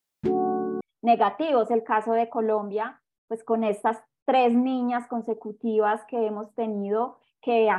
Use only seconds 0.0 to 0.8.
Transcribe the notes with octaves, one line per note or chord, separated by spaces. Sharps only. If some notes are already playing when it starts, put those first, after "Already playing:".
A3 C#4 D4 F#4 A4